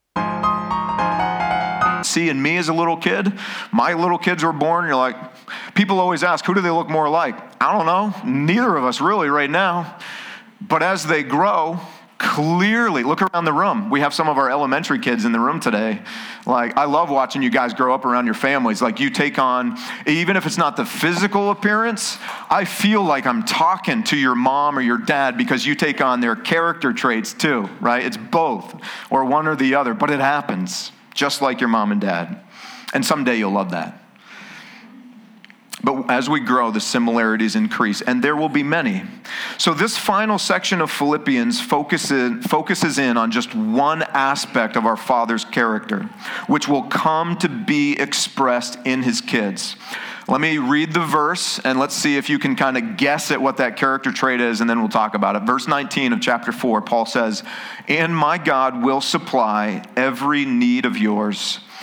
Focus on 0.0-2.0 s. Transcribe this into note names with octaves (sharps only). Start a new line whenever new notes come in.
G#1 G#2 F3 G#5 C6
C6 D#6
A#5 C#6
A#5
G#1 G#2 F3 G#5 C6
G#5
F#5 A#5
F5 G#5
F#5
F5 G#5
F3 D#6 F#6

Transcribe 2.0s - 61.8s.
see in me as a little kid. My little kids were born, you're like, People always ask, who do they look more like? I don't know. Neither of us really right now. But as they grow, clearly look around the room. We have some of our elementary kids in the room today. Like i love watching you guys grow up around your families. Like you take on even if it's not the physical appearance i feel like i'm talking to your mom or your dad because you take on their character traits too right? It's both or one or the other but it happens just like your mom and dad. And someday you'll love that but as we grow, the similarities increase, and there will be many. So, this final section of Philippians focuses, focuses in on just one aspect of our Father's character, which will come to be expressed in his kids. Let me read the verse and let's see if you can kind of guess at what that character trait is, and then we'll talk about it. Verse 19 of chapter 4, Paul says, And my God will supply every need of yours